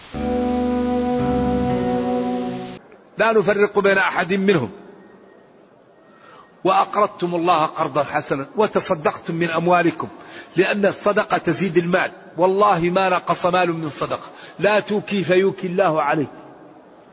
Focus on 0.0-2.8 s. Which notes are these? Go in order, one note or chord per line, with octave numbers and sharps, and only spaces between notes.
D2 B3
C#2 G2 C3
C3 F#3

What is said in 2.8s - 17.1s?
لا نفرق بين أحد منهم. وأقرضتم الله قرضا حسنا وتصدقتم من أموالكم لأن الصدقة تزيد المال. والله ما نقص مال من صدقة. لا توكي فيوكي الله عليك.